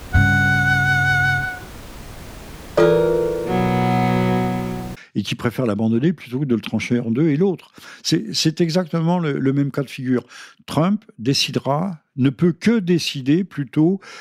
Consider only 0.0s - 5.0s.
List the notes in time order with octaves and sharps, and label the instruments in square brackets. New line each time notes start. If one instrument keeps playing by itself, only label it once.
[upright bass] G2 C#3 [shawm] F#5
[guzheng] E3 A#4 [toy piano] F4 A4 D5
[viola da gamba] B2 F#3 B3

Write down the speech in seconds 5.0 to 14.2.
et qui préfère l'abandonner plutôt que de le trancher en deux l'autre. C'est exactement le, même cas de figure. Trump décidera ne peut que décider plutôt